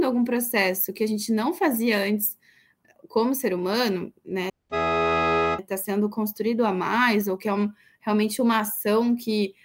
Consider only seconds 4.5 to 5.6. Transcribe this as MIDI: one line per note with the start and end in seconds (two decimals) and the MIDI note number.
4.72 5.54 40
4.72 5.54 68
4.72 5.54 76
4.72 5.54 87